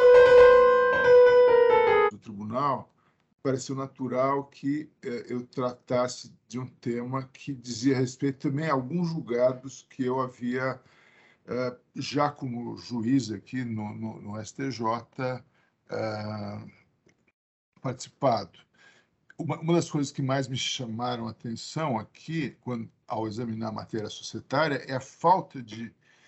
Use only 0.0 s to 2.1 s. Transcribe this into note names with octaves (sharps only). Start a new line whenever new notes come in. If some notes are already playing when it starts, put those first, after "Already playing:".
Already playing: B4 C5
C5
B4
C5
C5
B4
B4
A#4
A4
G#4